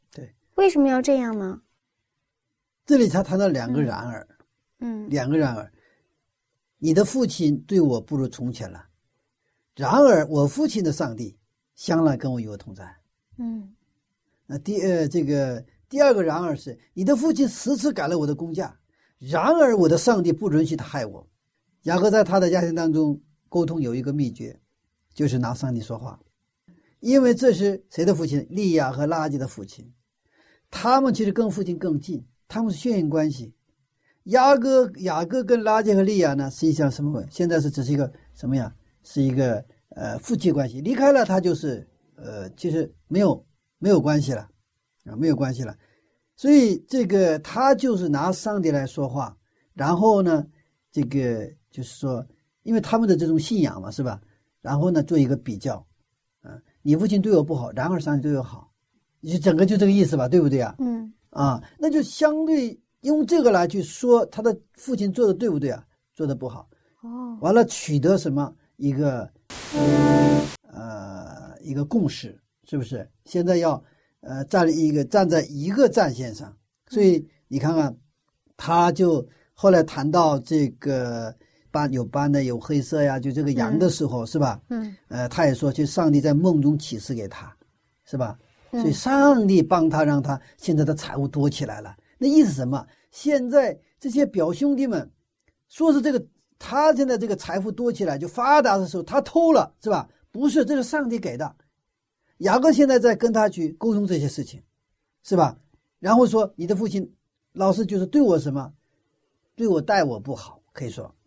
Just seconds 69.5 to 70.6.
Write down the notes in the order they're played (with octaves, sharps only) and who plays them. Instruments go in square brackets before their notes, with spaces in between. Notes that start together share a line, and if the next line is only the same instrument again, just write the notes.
[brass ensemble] D2 C#3 E3 A3 D4